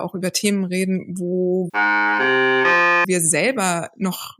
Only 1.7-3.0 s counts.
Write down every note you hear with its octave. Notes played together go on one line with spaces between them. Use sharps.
G#2
C3
F3